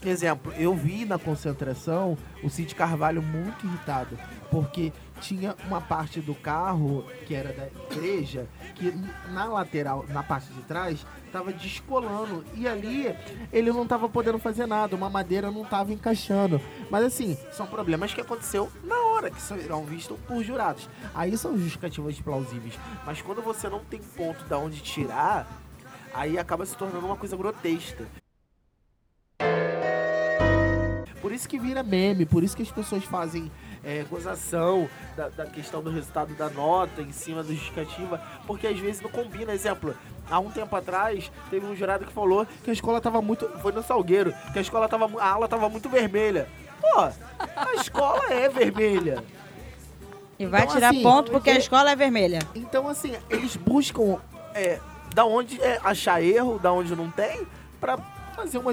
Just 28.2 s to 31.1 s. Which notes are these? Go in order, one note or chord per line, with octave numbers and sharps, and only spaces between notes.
E2 F4 A4 C5 F#5
F#4 D#5
G1 F#3 C4 D#4 E4 B4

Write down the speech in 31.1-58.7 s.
Por isso que vira meme, por isso que as pessoas fazem é, gozação da, da questão do resultado da nota em cima da justificativa, porque às vezes não combina. Exemplo, há um tempo atrás, teve um jurado que falou que a escola tava muito. Foi no Salgueiro, que a escola tava. A aula tava muito vermelha. Pô, a escola é vermelha. E vai Então, tirar assim, ponto porque a escola é vermelha. Então, assim, eles buscam é, da onde é, achar erro, da onde não tem, pra fazer uma